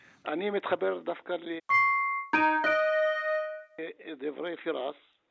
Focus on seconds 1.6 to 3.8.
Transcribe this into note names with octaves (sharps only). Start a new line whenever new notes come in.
C#6 C7
D#4 G#6 D7 D#7
D#5 F#6 D7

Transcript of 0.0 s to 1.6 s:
אני מתחבר דווקא